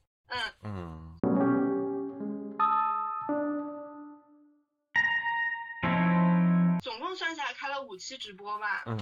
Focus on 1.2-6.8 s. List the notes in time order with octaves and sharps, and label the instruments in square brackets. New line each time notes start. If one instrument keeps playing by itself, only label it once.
[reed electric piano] B2 F#3 G3 A3 B3 C#4
C#4 G4
G#3
A5 D#6 E6
D4
[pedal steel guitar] A#5
F3 C4 D#4 E4 C#5